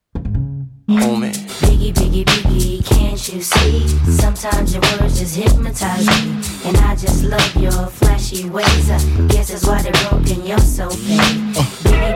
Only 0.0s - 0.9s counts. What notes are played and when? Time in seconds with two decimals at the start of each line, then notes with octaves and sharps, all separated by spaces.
0.15 F2
0.25 G#2
0.35 C#3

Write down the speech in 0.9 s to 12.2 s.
Homie. Biggie, biggie, biggie, can't you see? Sometimes your words just hypnotize me. And I just love your flashy ways. I guess that's why they're broken, you're so fake. Biggie,